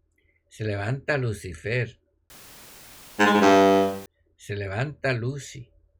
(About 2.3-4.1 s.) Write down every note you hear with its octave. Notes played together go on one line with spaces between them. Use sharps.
G#2
G#3
G#2
G2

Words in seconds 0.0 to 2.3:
Se levanta Lucifer,